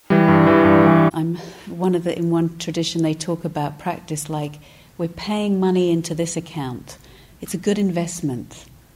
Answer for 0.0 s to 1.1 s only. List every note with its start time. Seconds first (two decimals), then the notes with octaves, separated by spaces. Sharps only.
0.10 E3 G3
0.28 G2
0.47 E3 G3
0.65 G2
0.83 E3 G3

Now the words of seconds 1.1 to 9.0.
I'm one of the in one tradition they talk about practice like we're paying money into this account. It's a good investment,